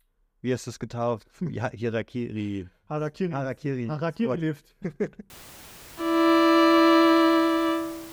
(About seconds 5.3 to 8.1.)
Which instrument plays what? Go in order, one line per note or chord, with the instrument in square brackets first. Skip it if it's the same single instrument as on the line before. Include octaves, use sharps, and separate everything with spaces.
[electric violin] E4 D5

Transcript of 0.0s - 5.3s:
wie hast du es getauft? Hirakiri. Harakiri. Harakiri. Harakiri-Lift.